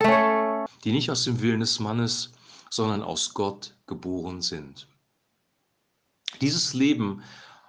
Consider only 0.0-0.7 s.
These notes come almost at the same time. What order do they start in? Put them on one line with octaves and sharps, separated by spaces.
A4 A3 C#4 C#5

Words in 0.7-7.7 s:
die nicht aus dem Willen des Mannes, sondern aus Gott geboren sind. Dieses Leben